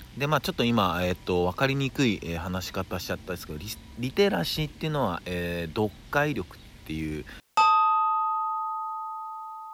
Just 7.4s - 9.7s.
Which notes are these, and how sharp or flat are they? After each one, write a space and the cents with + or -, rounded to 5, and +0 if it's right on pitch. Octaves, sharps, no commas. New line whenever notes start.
A5 +0 D#6 +10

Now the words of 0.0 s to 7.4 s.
で、まあちょっと今、えっ、と、分かりにくい、えー、話し方しちゃったんですけど、リリテラシーっていうのは、え読解力っていう、